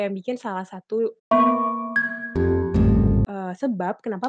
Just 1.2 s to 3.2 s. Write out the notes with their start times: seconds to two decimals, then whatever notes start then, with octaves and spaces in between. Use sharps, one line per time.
1.31 A#3 B3 E5 B5 C#6 D6
1.96 G#6
2.36 F2 G4
2.74 D1 G#1 F2 C#3 G3 A3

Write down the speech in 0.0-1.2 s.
yang bikin salah satu